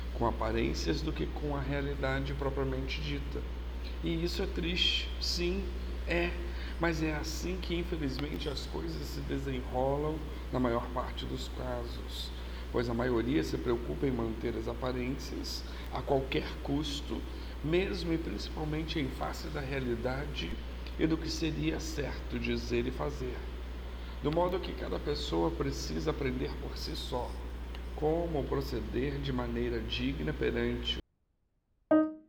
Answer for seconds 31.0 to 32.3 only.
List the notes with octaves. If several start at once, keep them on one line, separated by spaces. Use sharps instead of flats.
D#4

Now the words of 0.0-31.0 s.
com aparências do que com a realidade propriamente dita. E isso é triste, sim, é, mas é assim que infelizmente as coisas se desenrolam na maior parte dos casos, pois a maioria se preocupa em manter as aparências a qualquer custo, mesmo e principalmente em face da realidade e do que seria certo dizer e fazer. Do modo que cada pessoa precisa aprender por si só como proceder de maneira digna perante